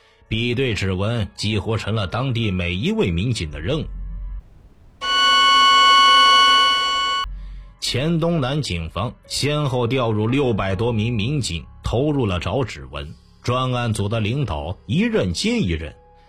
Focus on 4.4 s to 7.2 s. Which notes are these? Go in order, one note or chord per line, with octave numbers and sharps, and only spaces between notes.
C#6 F#6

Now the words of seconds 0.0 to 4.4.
比对指纹几乎成了当地每一位民警的任务。